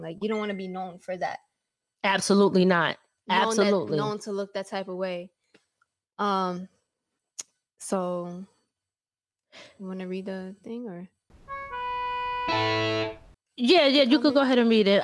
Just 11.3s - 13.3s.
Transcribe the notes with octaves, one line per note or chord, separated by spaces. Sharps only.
C#5
B4
E4 A4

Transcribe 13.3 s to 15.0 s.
Yeah, yeah, you could go ahead and read it.